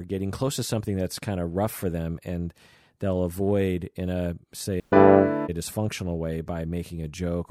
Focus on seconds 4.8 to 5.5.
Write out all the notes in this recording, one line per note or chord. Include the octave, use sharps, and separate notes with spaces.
G2 D3 A3 E4 B4 D5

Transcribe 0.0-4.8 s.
getting close to something that's kind of rough for them and they'll avoid in a say